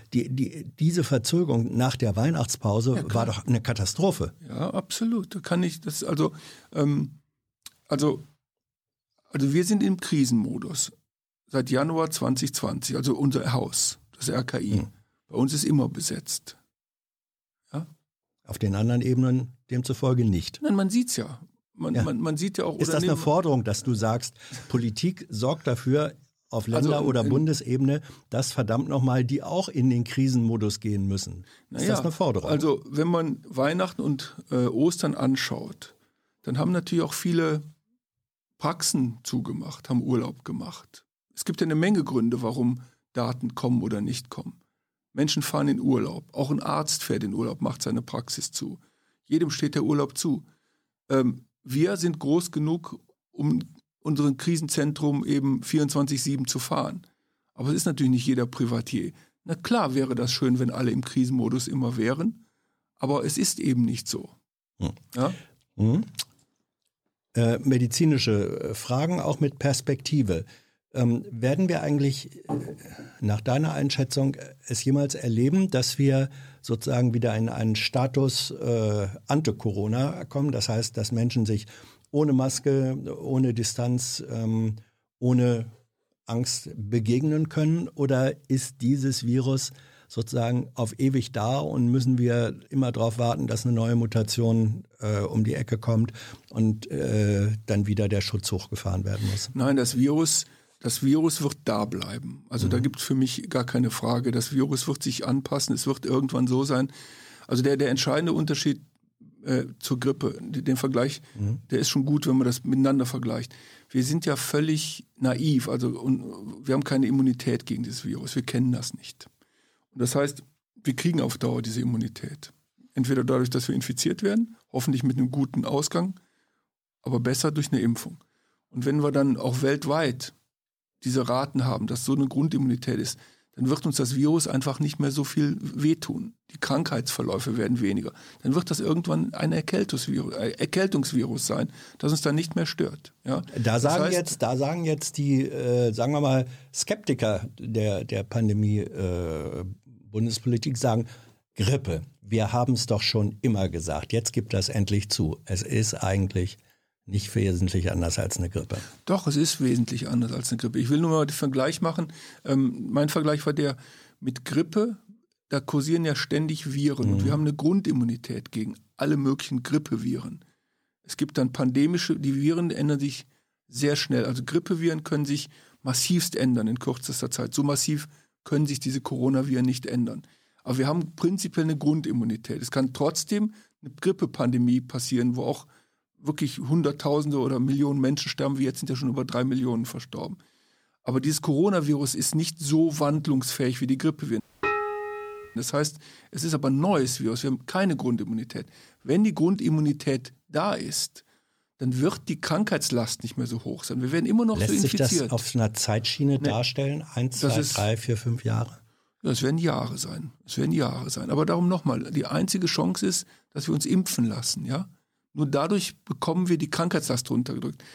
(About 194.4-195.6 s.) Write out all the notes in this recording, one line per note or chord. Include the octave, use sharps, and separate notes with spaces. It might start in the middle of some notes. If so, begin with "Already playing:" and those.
G#4 E6 A#6 D#7